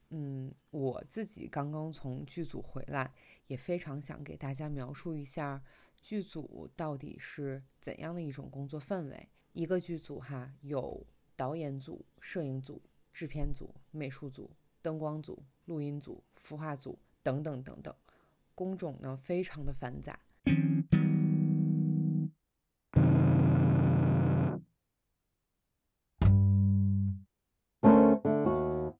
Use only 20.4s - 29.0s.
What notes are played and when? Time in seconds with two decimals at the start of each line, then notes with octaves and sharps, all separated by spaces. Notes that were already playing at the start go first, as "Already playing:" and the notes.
20.47 D#3 F3 C4 C#4
20.92 D#3 F#3 G3 B3
22.96 F#2 C3 D#3
26.22 G2 G3
27.83 D2 A3 C#4 D4 A#4 C5
28.25 D3 A3
28.45 D#2 F#4